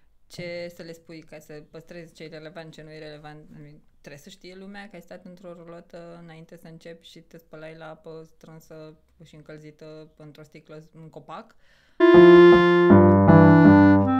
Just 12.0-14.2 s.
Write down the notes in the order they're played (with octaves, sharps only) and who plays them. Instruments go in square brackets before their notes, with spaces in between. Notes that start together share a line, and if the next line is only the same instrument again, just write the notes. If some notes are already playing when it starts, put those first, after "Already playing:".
Already playing: [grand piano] E4 [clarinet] F4
[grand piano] F3
F3
G2
[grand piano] E3 [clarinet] D4
[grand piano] G2
[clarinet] C4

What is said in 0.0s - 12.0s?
ce să le spui ca să păstrezi ce e relevant, ce nu e relevant. I mean, trebuie să știe lumea că ai stat într-o rulotă înainte să începi și te spălai la apă strânsă și încălzită într-o sticlă în copac.